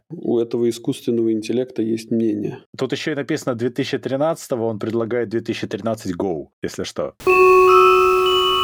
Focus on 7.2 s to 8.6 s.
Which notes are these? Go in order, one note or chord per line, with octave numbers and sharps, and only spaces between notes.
F#4 C#6 D#7 E7
D#6 E6 D#7
F#7